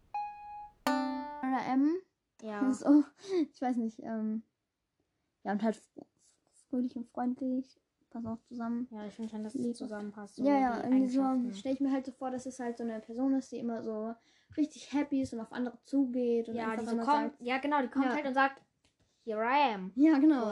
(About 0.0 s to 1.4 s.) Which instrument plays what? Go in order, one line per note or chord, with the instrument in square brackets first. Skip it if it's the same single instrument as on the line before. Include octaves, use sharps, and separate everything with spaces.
[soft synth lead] G#5
[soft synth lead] C4 [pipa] D4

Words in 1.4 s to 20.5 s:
I am. ja. So, ich weiß nicht, ähm, ja, und halt fröhlich und freundlich, passt auch zusammen. Ja, ich finde schon, dass es zusammenpasst. so ja, ja, irgendwie so stelle ich mir halt so vor, dass es halt so eine Person ist, die immer so richtig happy ist und auf andere zugeht und Ja, die so kommt, sagt, ja, genau, die kommt Ja. halt und sagt, here I am. ja, genau.